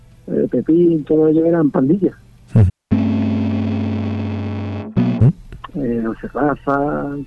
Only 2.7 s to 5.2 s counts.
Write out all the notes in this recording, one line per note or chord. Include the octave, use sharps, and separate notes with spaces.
G2 A3 C4 C#4
B2 F#3 A#3 B3